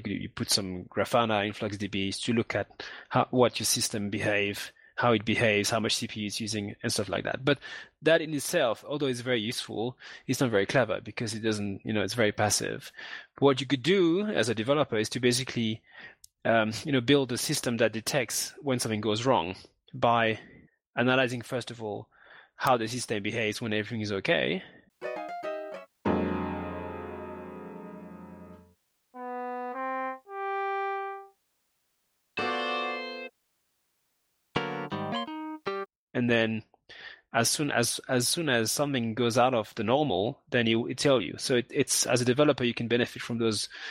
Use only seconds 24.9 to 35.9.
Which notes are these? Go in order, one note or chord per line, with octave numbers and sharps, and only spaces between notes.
F#4 B4 D5 D#5
D#4 F5 G#5
F5
D#4 G4 D#5 E5
C#4 D5 E5
F2 D3 F#3 G#3 A#3
B3
C4
G4
B3 F4 F#4 A4 C5 D5
D3 F#3 A#3 B3 A#4
G#2 D#3 G3
A#3 C#5 B5 C6
D#4
G3 G4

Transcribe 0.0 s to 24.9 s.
You you put some Grafana InfluxDBs to look at how what your system behave how it behaves, how much CPU it's using, and stuff like that. But that in itself, although it's very useful, it's not very clever because it doesn't, you know, it's very passive. What you could do as a developer is to basically, um, you know, build a system that detects when something goes wrong by analyzing first of all how the system behaves when everything is okay,